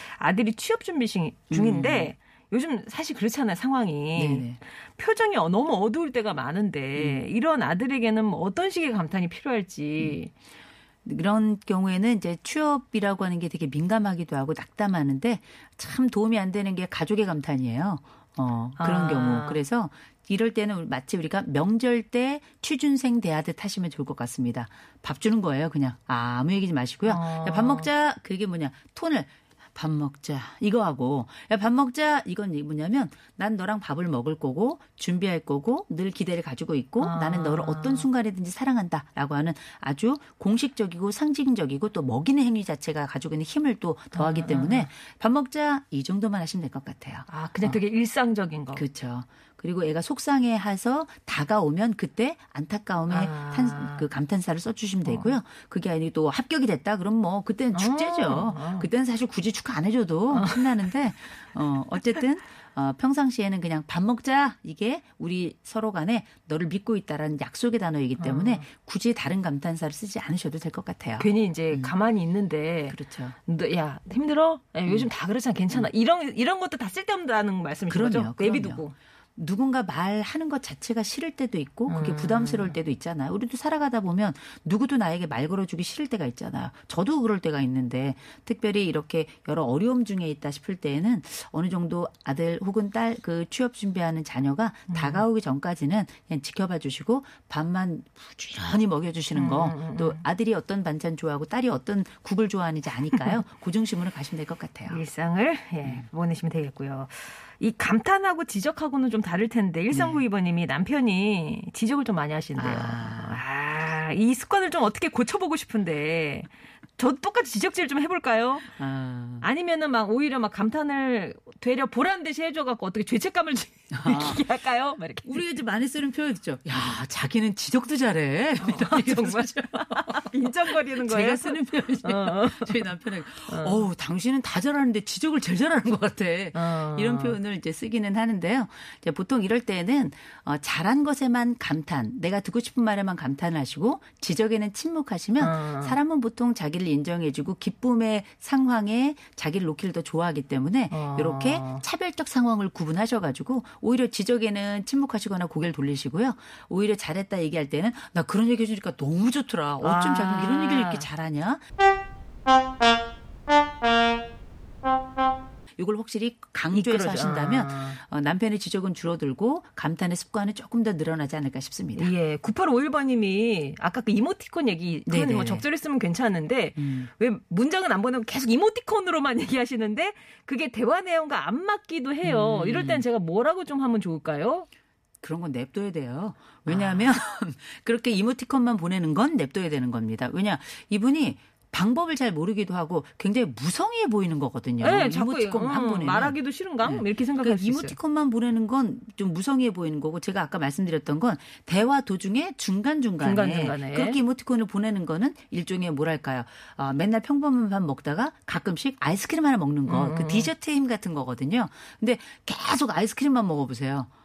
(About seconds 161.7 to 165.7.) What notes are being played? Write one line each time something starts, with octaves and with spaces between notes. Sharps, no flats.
G4
C4
A#3
D4
A#3
C4
C4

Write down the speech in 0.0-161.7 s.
아들이 취업 준비 시- 중인데 요즘 사실 그렇잖아요 상황이 네네. 표정이 어- 너무 어두울 때가 많은데 이런 아들에게는 뭐 어떤 식의 감탄이 필요할지 이런 경우에는 이제 취업이라고 하는 게 되게 민감하기도 하고 낙담하는데 참 도움이 안 되는 게 가족의 감탄이에요. 어, 그런 아. 경우. 그래서 이럴 때는 마치 우리가 명절 때 취준생 대하듯 하시면 좋을 것 같습니다. 밥 주는 거예요, 그냥. 아, 아무 얘기지 마시고요. 아. 야, 밥 먹자. 그게 뭐냐. 톤을 밥 먹자. 이거 하고. 야, 밥 먹자. 이건 뭐냐면 난 너랑 밥을 먹을 거고 준비할 거고 늘 기대를 가지고 있고 아. 나는 너를 어떤 순간이든지 사랑한다. 라고 하는 아주 공식적이고 상징적이고 또 먹이는 행위 자체가 가지고 있는 힘을 또 더하기 때문에 밥 먹자. 이 정도만 하시면 될 것 같아요. 아 그냥 되게 일상적인 거. 그렇죠. 그리고 애가 속상해 해서 다가오면 그때 안타까움에 아. 탄, 그 감탄사를 써주시면 되고요. 그게 아니고 또 합격이 됐다 그럼 뭐 그때는 축제죠. 어. 그때는 사실 굳이 축하 안 해줘도 신나는데 어 어쨌든 어, 평상시에는 그냥 밥 먹자 이게 우리 서로 간에 너를 믿고 있다라는 약속의 단어이기 때문에 굳이 다른 감탄사를 쓰지 않으셔도 될 것 같아요. 괜히 이제 가만히 있는데 그렇죠. 너, 야 힘들어? 야, 요즘 다 그렇잖아 괜찮아 이런 이런 것도 다 쓸데없다는 말씀이신 그럼요, 거죠? 그럼요. 내비두고 누군가 말하는 것 자체가 싫을 때도 있고 그게 음. 부담스러울 때도 있잖아요. 우리도 살아가다 보면 누구도 나에게 말 걸어주기 싫을 때가 있잖아요. 저도 그럴 때가 있는데 특별히 이렇게 여러 어려움 중에 있다 싶을 때에는 어느 정도 아들 혹은 딸 그 취업 준비하는 자녀가 음. 다가오기 전까지는 그냥 지켜봐 주시고 밥만 부지런히 먹여 주시는 음, 거또 아들이 어떤 반찬 좋아하고 딸이 어떤 국을 좋아하는지 아니까요. 그 중심으로 가시면 될 것 같아요. 일상을 예, 보내시면 되겠고요. 이 감탄하고 지적하고는 좀 다를 텐데 1392번님이 남편이 지적을 좀 많이 하신대요. 아, 이 습관을 좀 어떻게 고쳐보고 싶은데 저 똑같이 지적질 좀 해볼까요? 아. 아니면은 막 오히려 막 감탄을 되려 보란 듯이 해줘갖고 어떻게 죄책감을 느끼게 할까요? 막 이렇게. 우리가 이제 많이 쓰는 표현 있죠. 야, 자기는 지적도 잘해. 아, 정말 인정거리는 거예요. 제가 쓰는 표현이에요. 어. 저희 남편에게, 어 우, 당신은 다 잘하는데 지적을 제일 잘하는 것 같아. 어. 이런 표현을 이제 쓰기는 하는데요. 보통 이럴 때는 어, 잘한 것에만 감탄, 내가 듣고 싶은 말에만 감탄을 하시고 지적에는 침묵하시면 어. 사람은 보통 자기를 인정해주고 기쁨의 상황에 자기를 놓기를 더 좋아하기 때문에 어. 이렇게 차별적 상황을 구분하셔가지고 오히려 지적에는 침묵하시거나 고개를 돌리시고요. 오히려 잘했다 얘기할 때는 나 그런 얘기 해주니까 너무 좋더라. 어쩜 아. 자기 이런 얘기를 이렇게 잘하냐?